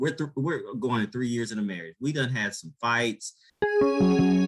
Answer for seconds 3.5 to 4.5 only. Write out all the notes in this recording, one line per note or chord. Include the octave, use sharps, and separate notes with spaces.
G#4
C#4
F#3
F#3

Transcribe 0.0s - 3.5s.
We're th- we're going three years in a marriage. We done had some fights.